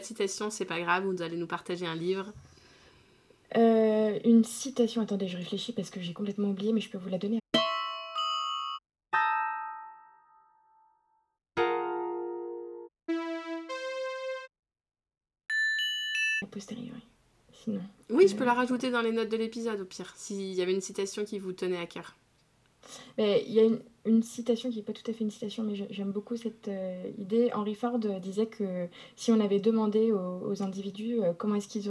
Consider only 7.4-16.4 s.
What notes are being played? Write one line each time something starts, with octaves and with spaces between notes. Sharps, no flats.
E5 C6 C#6 E6
D#6 F#7
A5 A#5 D#6 E6 G6 A#6
F4 G#4 A#4 F#5 A5 A#5
E4
C5
A6
F#7
E7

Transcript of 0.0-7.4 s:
de citation, c'est pas grave, vous allez nous partager un livre. Euh, une citation, attendez, je réfléchis parce que j'ai complètement oublié, mais je peux vous la donner